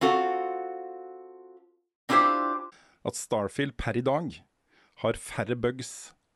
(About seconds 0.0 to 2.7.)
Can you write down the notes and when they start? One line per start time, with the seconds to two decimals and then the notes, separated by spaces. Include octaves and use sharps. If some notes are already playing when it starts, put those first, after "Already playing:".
0.01 C4 F4 F#4 A4
2.09 C4 D4 E4 F4 G4 C5